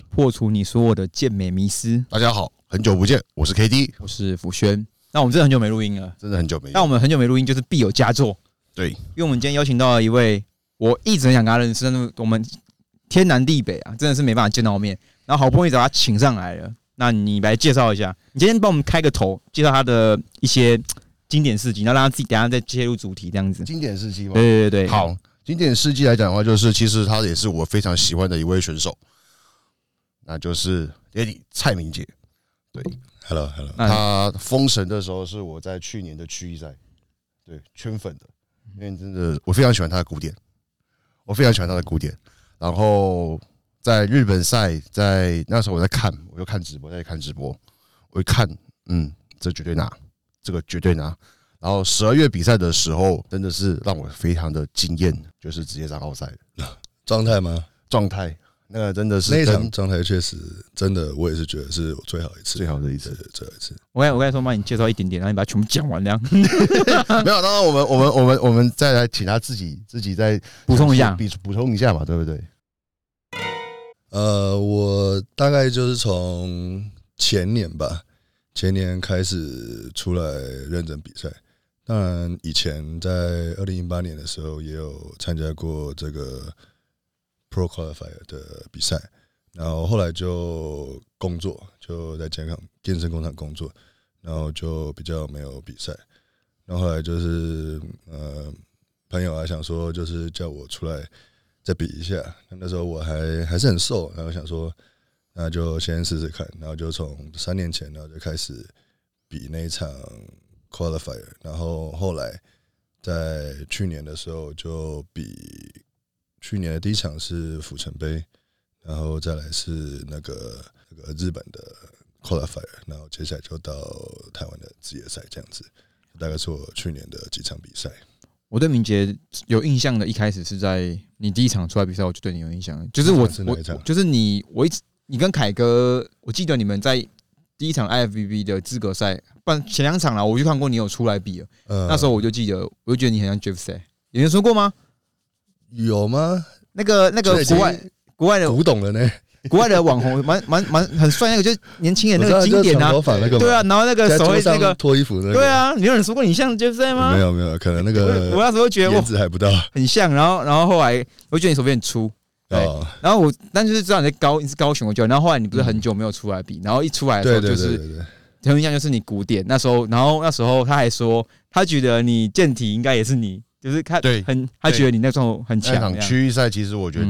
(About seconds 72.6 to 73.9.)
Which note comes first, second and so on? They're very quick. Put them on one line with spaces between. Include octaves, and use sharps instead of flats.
B4 F5 A#4 F#5